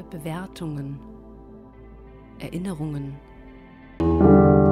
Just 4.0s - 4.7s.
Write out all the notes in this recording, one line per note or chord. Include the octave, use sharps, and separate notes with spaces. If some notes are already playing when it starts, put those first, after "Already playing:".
Already playing: E2
D3 G3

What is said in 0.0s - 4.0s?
Bewertungen, Erinnerungen